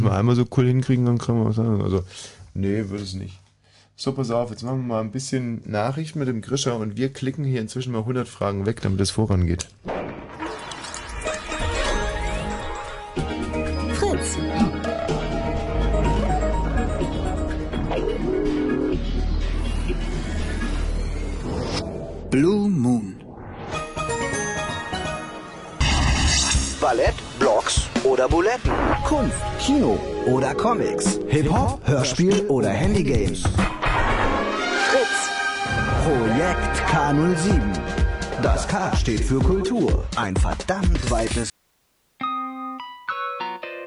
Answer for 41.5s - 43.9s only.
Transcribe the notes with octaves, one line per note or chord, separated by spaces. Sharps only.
C4 D#6
B5
B4 C#5 C#6 E6 F#6
F#3 B3 F4 A#5
F4 B4 C5 D5 D#5